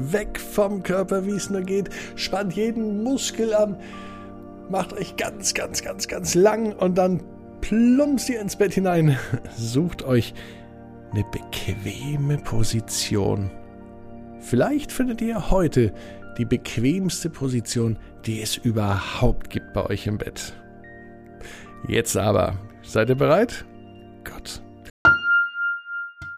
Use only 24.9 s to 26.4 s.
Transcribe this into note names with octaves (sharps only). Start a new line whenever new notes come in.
F6